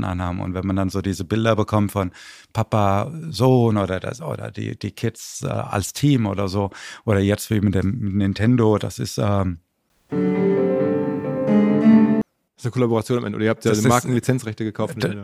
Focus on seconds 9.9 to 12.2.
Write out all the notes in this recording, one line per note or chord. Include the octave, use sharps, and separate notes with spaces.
D3 F#3
G3
C4
D3
D3
C4
D3 G#3
D3
A3
D3